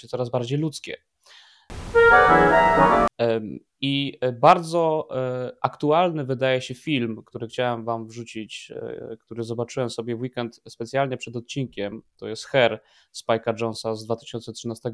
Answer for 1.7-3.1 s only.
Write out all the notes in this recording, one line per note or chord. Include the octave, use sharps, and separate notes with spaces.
A#4
B3 G#4 B4 C5 D5 F#5
E2 E3 F#3 D4 E4
E5 A#5
D#3 F#3 B3 C#4
A3 A#3 F#4 G#4 A4 D5